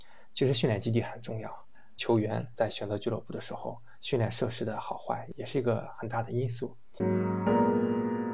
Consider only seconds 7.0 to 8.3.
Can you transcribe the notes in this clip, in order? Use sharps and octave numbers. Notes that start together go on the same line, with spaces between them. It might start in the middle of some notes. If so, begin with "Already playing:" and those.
Already playing: G#2 F#3 A#3 C#4
A#2 G#3 B3 A#4